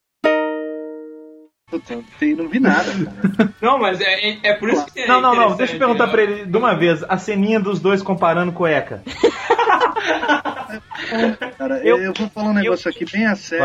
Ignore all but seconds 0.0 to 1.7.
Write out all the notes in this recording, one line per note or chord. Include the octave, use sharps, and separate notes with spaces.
D#4 A#4 D#5